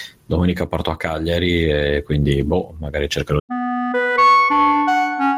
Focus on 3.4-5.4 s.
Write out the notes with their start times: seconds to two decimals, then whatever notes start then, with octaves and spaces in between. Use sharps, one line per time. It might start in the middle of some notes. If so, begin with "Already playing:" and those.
3.50 B3
3.94 B4
4.18 C#6
4.50 D4
4.87 F#5
5.20 C#4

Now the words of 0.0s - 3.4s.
domenica parto a Cagliari e quindi boh, magari cercherò